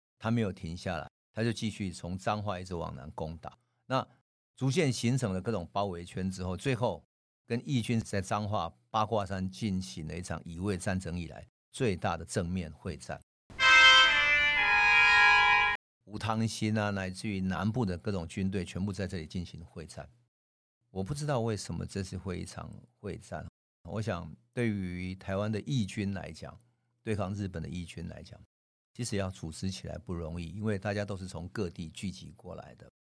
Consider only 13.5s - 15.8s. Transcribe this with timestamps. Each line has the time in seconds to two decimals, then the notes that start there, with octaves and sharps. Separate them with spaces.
13.60 D#4 E4 C5
14.07 D4
14.57 G#3 A#4 G#5 B5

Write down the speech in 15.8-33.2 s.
吴汤兴啊，乃至于南部的各种军队全部在这里进行会战。我不知道为什么这次会一场会战。我想，对于台湾的义军来讲，对抗日本的义军来讲，其实要组织起来不容易，因为大家都是从各地聚集过来的，